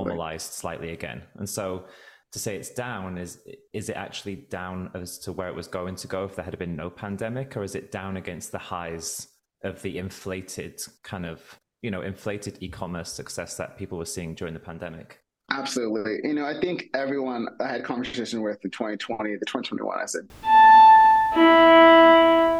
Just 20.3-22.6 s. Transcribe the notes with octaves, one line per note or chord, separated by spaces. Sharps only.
A5
E4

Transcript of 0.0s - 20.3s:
normalized slightly again, and so to say it's down is is it actually down as to where it was going to go if there had been no pandemic, or is it down against the highs of the inflated kind of you know inflated e-commerce success that people were seeing during the pandemic? Absolutely. You know, I think everyone I had conversation with in 2020, the 2021, I said,